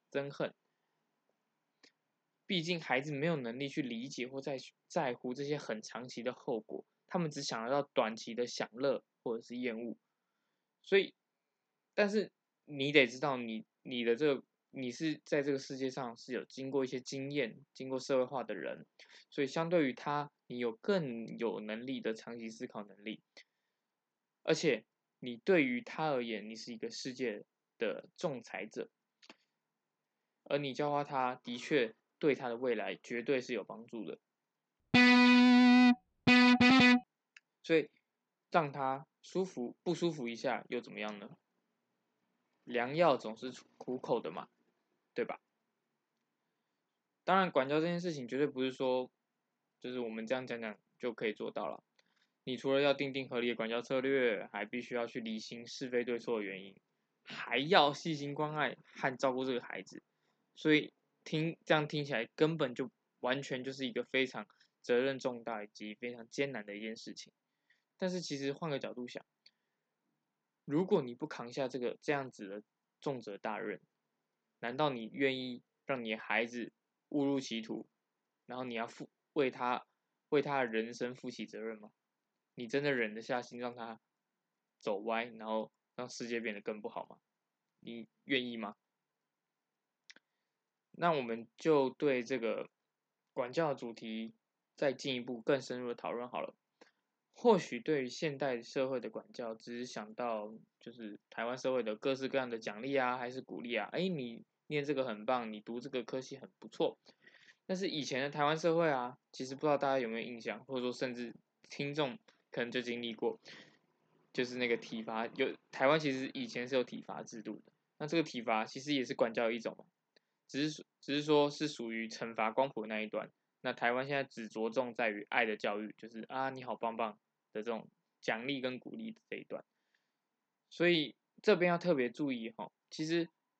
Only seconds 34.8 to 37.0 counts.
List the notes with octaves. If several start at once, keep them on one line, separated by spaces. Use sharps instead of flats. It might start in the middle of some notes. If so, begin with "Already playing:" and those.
B3
B3
B3
C4
B3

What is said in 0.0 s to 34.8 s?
憎恨。毕竟孩子没有能力去理解或在在乎这些很长期的后果，他们只想要到短期的享乐或者是厌恶。所以，但是你得知道，你你的这个你是在这个世界上是有经过一些经验、经过社会化的人，所以相对于他，你有更有能力的长期思考能力，而且。你对于他而言，你是一个世界的仲裁者，而你教化他的确对他的未来绝对是有帮助的。